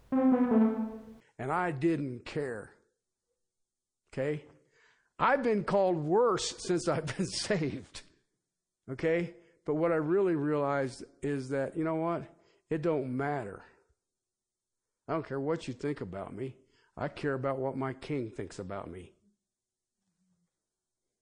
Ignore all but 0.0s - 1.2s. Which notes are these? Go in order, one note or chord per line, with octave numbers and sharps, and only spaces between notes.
C4
B3
A3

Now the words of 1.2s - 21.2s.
And I didn't care. Okay? I've been called worse since I've been saved. Okay? But what I really realized is that, you know what? It don't matter. I don't care what you think about me. I care about what my king thinks about me.